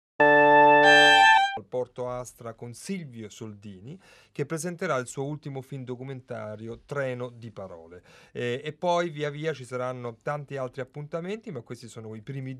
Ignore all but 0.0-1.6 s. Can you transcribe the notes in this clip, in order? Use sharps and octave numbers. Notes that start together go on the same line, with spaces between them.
D3 A5
G5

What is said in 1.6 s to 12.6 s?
al Porto Astra con Silvio Soldini che presenterà il suo ultimo film documentario Treno di parole. Eh, e poi via via ci saranno tanti altri appuntamenti, ma questi sono i primi